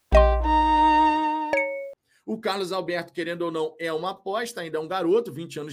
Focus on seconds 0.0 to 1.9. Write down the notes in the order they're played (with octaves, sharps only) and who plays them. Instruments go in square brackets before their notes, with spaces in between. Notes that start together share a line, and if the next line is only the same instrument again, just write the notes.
[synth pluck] A#1 D#5 C6 [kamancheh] G4
[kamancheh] D#4 A#5
[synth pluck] C#5 C#7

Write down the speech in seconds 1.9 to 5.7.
O Carlos Alberto, querendo ou não, é uma aposta, ainda é um garoto, 20 anos